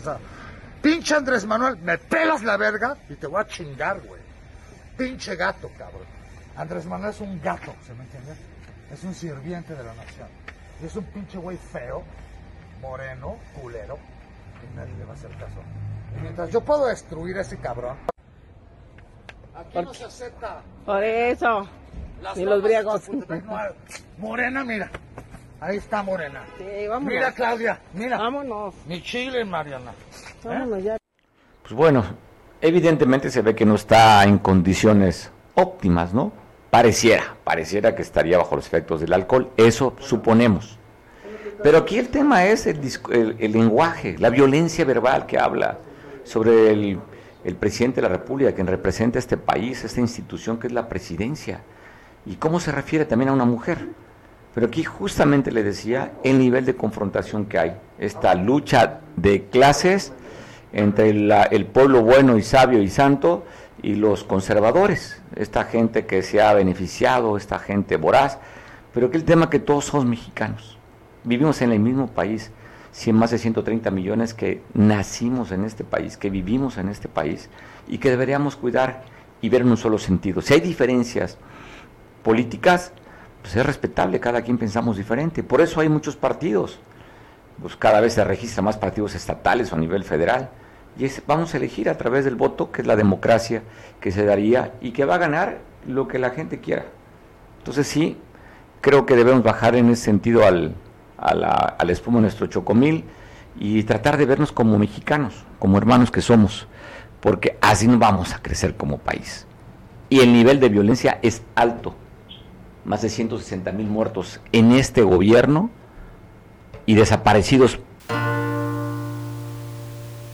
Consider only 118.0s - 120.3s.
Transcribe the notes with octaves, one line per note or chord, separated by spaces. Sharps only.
A#2 D4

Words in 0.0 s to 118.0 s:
está. Pinche Andrés Manuel, me pelas la verga y te voy a chingar, güey. Pinche gato, cabrón. Andrés Manuel es un gato, ¿se me entiende? Es un sirviente de la nación. Y es un pinche güey feo, moreno, culero, y nadie le va a hacer caso. Y mientras yo puedo destruir a ese cabrón, aquí no se acepta. Por eso. Las Ni los no hay. Morena, mira. Ahí está Morena. Sí, vámonos. Mira, Claudia, mira. Vámonos. Mi chile, Mariana. Vámonos ya. Pues bueno, evidentemente se ve que no está en condiciones óptimas, ¿no? Pareciera, pareciera que estaría bajo los efectos del alcohol, eso suponemos. Pero aquí el tema es el- el lenguaje, la violencia verbal que habla sobre el, el presidente de la República, quien representa este país, esta institución que es la presidencia, y cómo se refiere también a una mujer. Pero aquí justamente le decía el nivel de confrontación que hay, esta lucha de clases entre la- el pueblo bueno y sabio y santo y los conservadores, esta gente que se ha beneficiado, esta gente voraz, pero que el tema que todos somos mexicanos, vivimos en el mismo país, más de 130 millones que nacimos en este país, que vivimos en este país y que deberíamos cuidar y ver en un solo sentido. Si hay diferencias políticas, pues es respetable, cada quien pensamos diferente. Por eso hay muchos partidos. Pues cada vez se registran más partidos estatales o a nivel federal. Y vamos a elegir a través del voto, que es la democracia que se daría y que va a ganar lo que la gente quiera. Entonces sí, creo que debemos bajar en ese sentido al, a la, al espuma nuestro chocomil y tratar de vernos como mexicanos, como hermanos que somos, porque así no vamos a crecer como país. Y el nivel de violencia es alto más de 160 mil muertos en este gobierno y desaparecidos